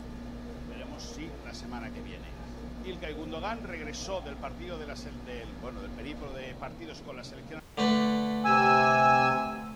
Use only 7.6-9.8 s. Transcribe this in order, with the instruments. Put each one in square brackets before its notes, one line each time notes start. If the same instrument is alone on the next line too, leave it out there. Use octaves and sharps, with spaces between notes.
[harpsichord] D3 A3 B4
[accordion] C3 G#5 E6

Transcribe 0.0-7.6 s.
veremos si la semana que viene. Ilkay Gundogan regresó del partido de del, bueno, del periplo de partidos con la selección